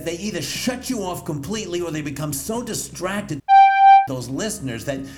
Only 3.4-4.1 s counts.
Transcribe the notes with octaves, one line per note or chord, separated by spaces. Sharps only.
G5